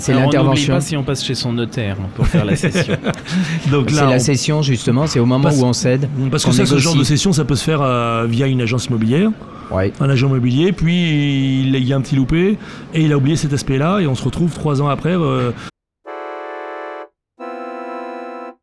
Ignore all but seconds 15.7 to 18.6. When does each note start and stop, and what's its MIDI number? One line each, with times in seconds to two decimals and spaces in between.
16.06 17.02 64
16.06 17.02 66
16.06 17.02 68
16.06 17.02 69
16.06 17.02 72
16.06 17.02 74
17.40 18.49 59
17.40 18.49 60
17.40 18.49 64
17.40 18.49 65
17.40 18.49 88